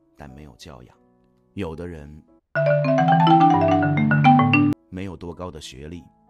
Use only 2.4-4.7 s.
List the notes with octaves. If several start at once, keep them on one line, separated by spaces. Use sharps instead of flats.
D3 E5
D5
D3
C4 E5
E3 F#5
G5
E3
A5
E4 G5
D4 G5
F#5
G2
E5
D4 F#5
D3
A3
D3
B3 G5
A2
D4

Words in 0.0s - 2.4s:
但没有教养；有的人